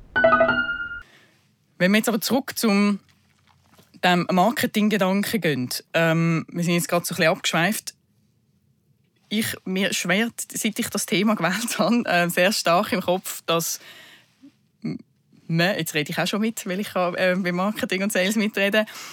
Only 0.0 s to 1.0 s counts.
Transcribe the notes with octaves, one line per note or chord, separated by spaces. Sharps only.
F#6
E5
D#6
E5
F6